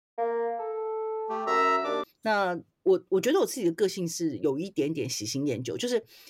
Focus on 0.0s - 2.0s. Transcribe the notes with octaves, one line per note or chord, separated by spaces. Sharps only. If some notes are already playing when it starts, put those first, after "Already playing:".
A#3
A4
A3 G4
F#2 E5 A#5 E6
D#2 D4 D6